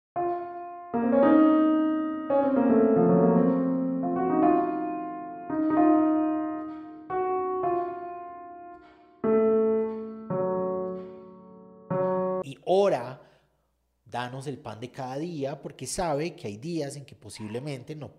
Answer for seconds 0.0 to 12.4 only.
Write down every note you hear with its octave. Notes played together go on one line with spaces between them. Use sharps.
F4
A#3
C4
C#4
D#4
C#4
C4
A#3
A3
F3
F#3
A#3
C4
F4
F#4
D#4
F4
D#4
D#4
F4
F#4
F4
A3
F#3
F#3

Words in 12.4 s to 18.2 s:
y ora, danos el pan de cada día porque sabe que hay días en que posiblemente no